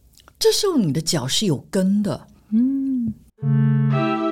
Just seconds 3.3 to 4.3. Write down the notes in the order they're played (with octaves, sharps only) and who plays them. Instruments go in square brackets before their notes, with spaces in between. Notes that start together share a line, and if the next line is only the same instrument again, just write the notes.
[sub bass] C#3 [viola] A3
[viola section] E4 G4 E5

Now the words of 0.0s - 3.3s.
这时候你的脚是有根的，嗯，